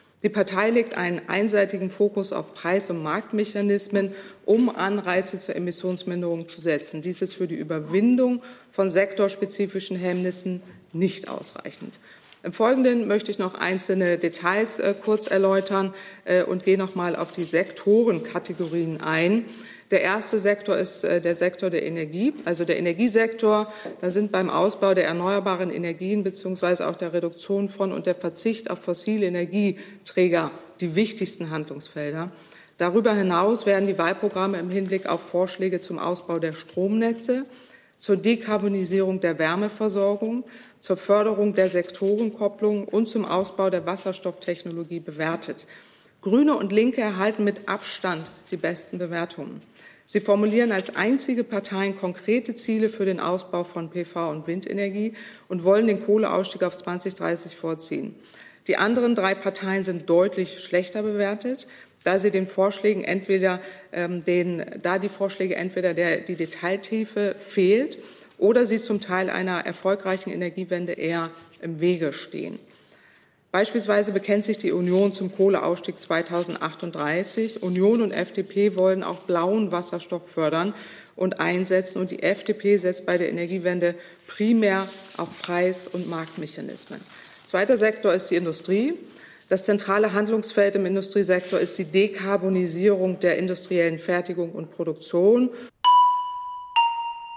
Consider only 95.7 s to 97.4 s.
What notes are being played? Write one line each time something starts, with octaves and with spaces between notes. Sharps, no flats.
B5
A#5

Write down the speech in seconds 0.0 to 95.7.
Die Partei legt einen einseitigen Fokus auf Preis- und Marktmechanismen, um Anreize zur Emissionsminderung zu setzen. Dies ist für die Überwindung von sektorspezifischen Hemmnissen nicht ausreichend. Im Folgenden möchte ich noch einzelne Details äh, kurz erläutern äh, und gehe noch mal auf die Sektorenkategorien ein. Der erste Sektor ist äh, der Sektor der Energie, also der Energiesektor. Da sind beim Ausbau der erneuerbaren Energien beziehungsweise auch der Reduktion von und der Verzicht auf fossile Energieträger die wichtigsten Handlungsfelder. Darüber hinaus werden die Wahlprogramme im Hinblick auf Vorschläge zum Ausbau der Stromnetze, zur Dekarbonisierung der Wärmeversorgung, zur Förderung der Sektorenkopplung und zum Ausbau der Wasserstofftechnologie bewertet. Grüne und Linke erhalten mit Abstand die besten Bewertungen. Sie formulieren als einzige Parteien konkrete Ziele für den Ausbau von PV und Windenergie und wollen den Kohleausstieg auf 2030 vorziehen. Die anderen drei Parteien sind deutlich schlechter bewertet, da sie den Vorschlägen entweder ähm, den, da die Vorschläge entweder der, die Detailtiefe fehlt oder sie zum Teil einer erfolgreichen Energiewende eher im Wege stehen. Beispielsweise bekennt sich die Union zum Kohleausstieg 2038. Union und FDP wollen auch blauen Wasserstoff fördern und einsetzen. Und die FDP setzt bei der Energiewende primär auf Preis- und Marktmechanismen. Zweiter Sektor ist die Industrie. Das zentrale Handlungsfeld im Industriesektor ist die Dekarbonisierung der industriellen Fertigung und Produktion.